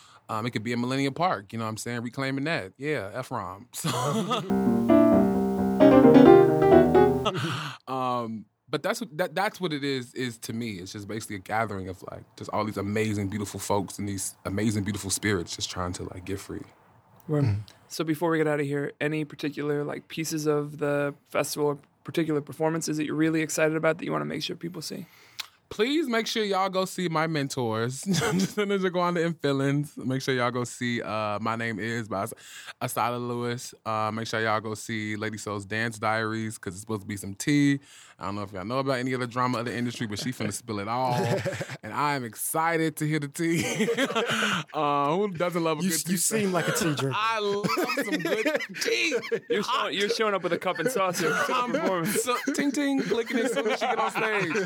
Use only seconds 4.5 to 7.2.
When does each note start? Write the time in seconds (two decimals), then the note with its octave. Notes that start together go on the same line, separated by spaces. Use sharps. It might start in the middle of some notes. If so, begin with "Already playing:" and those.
Already playing: C2
4.66 A#2
4.89 A#2 D4 E4
5.12 C2
5.35 C2
5.58 C2
5.80 C3 C#4 D#4
5.91 C4 D4
6.03 D#3 A#3 C4
6.14 B3 C#4
6.25 C3 F4 G4
6.48 D#3
6.62 G4
6.71 E2 E4 F#4
6.95 C3 F#4 G#4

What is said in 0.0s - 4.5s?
Um, it could be a Millennium Park, you know what I'm saying? Reclaiming that. Yeah, F-ROM. So,